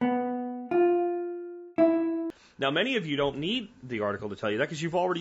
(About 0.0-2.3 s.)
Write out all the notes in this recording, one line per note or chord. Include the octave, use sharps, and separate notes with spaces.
B3
F4
E4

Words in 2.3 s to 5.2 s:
Now, many of you don't need the article to tell you that because you've already